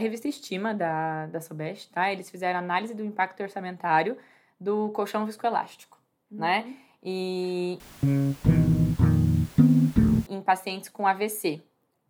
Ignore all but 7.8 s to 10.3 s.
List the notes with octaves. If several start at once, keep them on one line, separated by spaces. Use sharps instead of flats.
C#3
G#1 B2 D#3 E3
F2 A#2 D#3
D#3 B3 C4
E1 A#1 D#2 A3